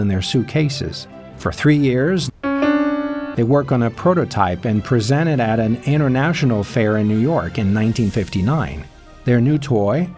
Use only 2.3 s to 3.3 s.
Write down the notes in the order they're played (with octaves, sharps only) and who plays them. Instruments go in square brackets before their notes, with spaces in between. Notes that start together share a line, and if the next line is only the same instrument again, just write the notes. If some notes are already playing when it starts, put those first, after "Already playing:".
[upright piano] C#4
D4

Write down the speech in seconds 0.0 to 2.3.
in their suitcases. For three years,